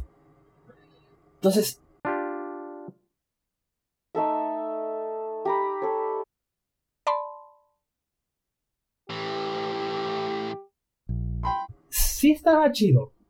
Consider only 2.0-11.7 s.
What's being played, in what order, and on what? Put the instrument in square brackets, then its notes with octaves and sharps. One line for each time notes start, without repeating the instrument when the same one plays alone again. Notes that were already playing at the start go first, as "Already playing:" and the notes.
[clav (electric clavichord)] D4 F4 G4
[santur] A3 D#4 A4 E5
G4 A#5 B5
A4 C#5
[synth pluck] D5 A5 B5 C6
[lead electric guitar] A2 E3 [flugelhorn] G4
[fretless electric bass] A#1
[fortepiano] G5 B5 C6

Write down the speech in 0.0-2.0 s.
Entonces,